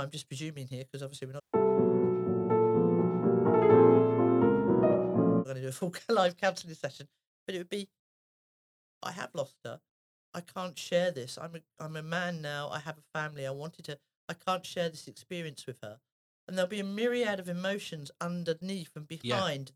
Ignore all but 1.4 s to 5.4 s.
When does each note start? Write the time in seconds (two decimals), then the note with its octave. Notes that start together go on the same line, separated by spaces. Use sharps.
1.53 C2 A4
1.77 B2 F#3 B3
2.02 B1
2.26 A#2 F#3
2.50 A#2 A4
2.74 F3 G#3 B3
2.98 B1
3.22 B2 G3 A#3
3.45 A#1 A#4
3.54 A4
3.62 G#4
3.69 A#2 G3 C4 A4
3.94 A#2
4.17 G3 C4 F4
4.41 C#2 A#4
4.66 B2 F#3 B3 E4
4.83 D#5
4.89 B1 D5
5.14 A#2 F3 A3 C#4